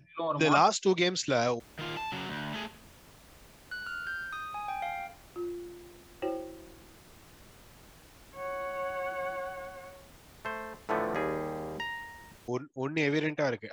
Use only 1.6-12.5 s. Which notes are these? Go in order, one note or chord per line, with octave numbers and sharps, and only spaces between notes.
D#3 F4
A5
C#3 F#3
D2
A3 G#4
F#6
F6
G6
D#6
G#5
G5
F5
F4
E4 F#4 C5 C#5 G5
C#5 F#5
A3 C5
A2 D3 E3 F3 A3 B3
D#2 G3 G#4
A#5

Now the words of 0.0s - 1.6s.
லாஸ்ட் டூ கேம்ஸ்ல